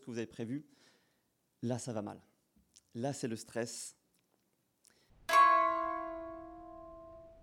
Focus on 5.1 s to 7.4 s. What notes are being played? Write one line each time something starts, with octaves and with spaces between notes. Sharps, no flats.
E4 F4 C#6